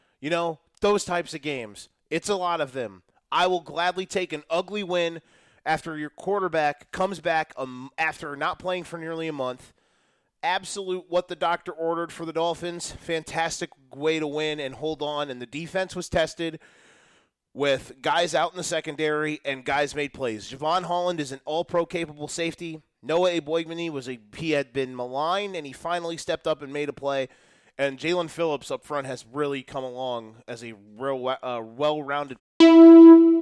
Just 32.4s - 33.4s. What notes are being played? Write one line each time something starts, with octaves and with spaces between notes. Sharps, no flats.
E4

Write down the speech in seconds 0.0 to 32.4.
You know those types of games. It's a lot of them. I will gladly take an ugly win after your quarterback comes back um, after not playing for nearly a month absolute what the doctor ordered for the Dolphins. Fantastic way to win and hold on. And the defense was tested with guys out in the secondary and guys made plays. Jevon Holland is an all pro capable safety. Noah Igbinoghene was a he had been maligned and he finally stepped up and made a play. And Jaelan Phillips up front has really come along as a real uh, well rounded